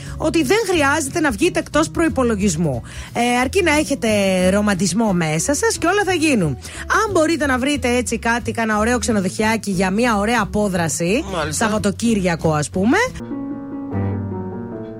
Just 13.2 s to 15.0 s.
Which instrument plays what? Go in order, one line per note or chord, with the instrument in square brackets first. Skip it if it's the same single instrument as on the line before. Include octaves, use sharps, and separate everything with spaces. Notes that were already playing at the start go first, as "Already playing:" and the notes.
Already playing: [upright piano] A#2 B3
C#4
C#4
C#4
[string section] G2 [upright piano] A#2
[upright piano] A#2
F#3
A#2
A2